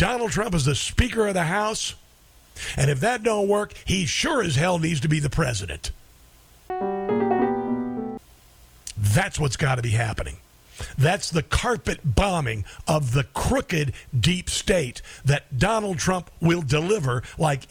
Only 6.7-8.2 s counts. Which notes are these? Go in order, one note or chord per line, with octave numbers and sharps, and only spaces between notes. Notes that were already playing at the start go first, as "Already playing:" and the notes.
Already playing: F#4
G3
A#2 G#4
G4
F#4
B3 G4
B2
A3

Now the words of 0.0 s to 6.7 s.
Donald Trump as the Speaker of the House. And if that don't work, he sure as hell needs to be the president.